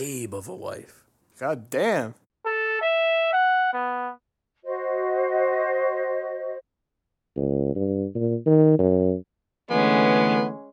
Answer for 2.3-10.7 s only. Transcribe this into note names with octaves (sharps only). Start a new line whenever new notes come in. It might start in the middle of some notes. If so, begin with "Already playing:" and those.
A4
E5
F#5
B3
F#4 C5 D#5
C#2
G2
A#2
D#3
F#2
D3 E3 G#3 A3 B3 C#4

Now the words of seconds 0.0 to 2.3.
babe of a wife. God damn.